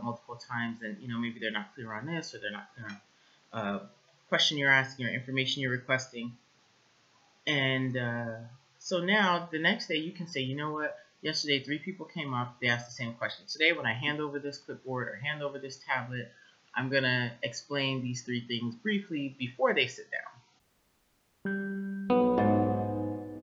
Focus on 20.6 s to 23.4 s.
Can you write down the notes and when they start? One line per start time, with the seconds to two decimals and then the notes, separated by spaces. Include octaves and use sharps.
21.45 G3 G6
22.10 B1 B3
22.38 G#2 D#4 A6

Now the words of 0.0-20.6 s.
multiple times and you know maybe they're not clear on this or they're not clear on uh, question you're asking or information you're requesting and uh, so now the next day you can say, you know what? Yesterday three people came up. They asked the same question. Today when I hand over this clipboard or hand over this tablet, I'm gonna explain these three things briefly before they sit down.